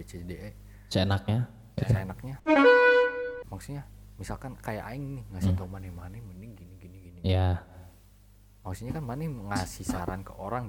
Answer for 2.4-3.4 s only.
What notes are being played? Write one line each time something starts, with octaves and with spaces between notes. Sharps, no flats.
D#4
C#4
B4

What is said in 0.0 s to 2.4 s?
C D E. Seenaknya. Ya seenaknya